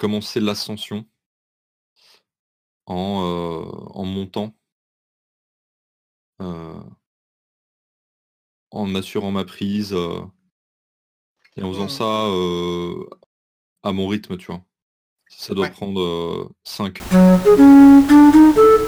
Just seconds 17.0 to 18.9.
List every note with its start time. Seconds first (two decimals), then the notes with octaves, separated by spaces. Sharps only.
17.11 F#3
17.45 G#4
17.58 C#4
18.09 D4
18.33 D#4
18.56 A4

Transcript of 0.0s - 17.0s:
commencer l'ascension en, en montant. en assurant ma prise et en faisant ça à mon rythme, tu vois. Si ça doit prendre 5